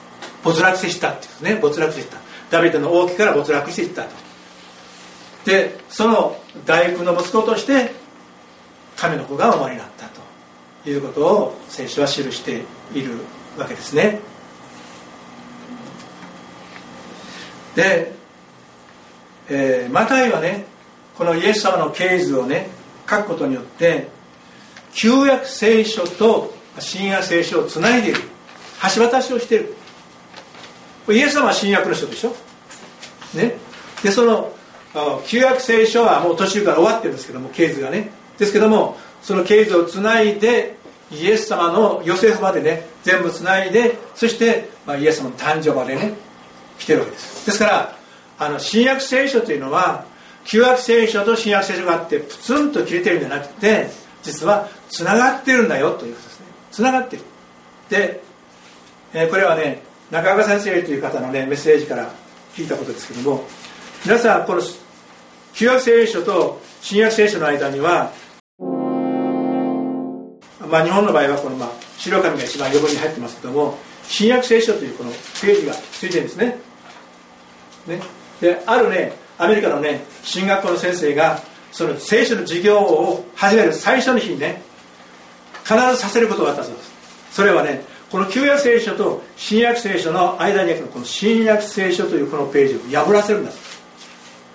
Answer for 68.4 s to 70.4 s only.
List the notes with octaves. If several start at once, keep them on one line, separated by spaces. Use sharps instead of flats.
D#3 F#3 A3 C4 F4 F#4